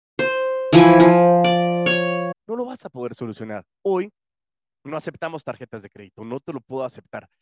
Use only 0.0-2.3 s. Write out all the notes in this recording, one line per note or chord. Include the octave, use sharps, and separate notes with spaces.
C5
E3 F3 E4 G#5
F3
D5
C#5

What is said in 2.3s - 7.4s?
No lo vas a poder solucionar. Hoy no aceptamos tarjetas de crédito, no te lo puedo aceptar.